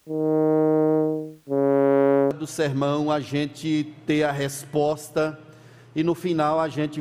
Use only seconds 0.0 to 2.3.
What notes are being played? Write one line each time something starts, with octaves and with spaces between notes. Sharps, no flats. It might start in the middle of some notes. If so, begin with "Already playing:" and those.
D#3
C#3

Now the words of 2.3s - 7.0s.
do sermão a gente ter a resposta e no final a gente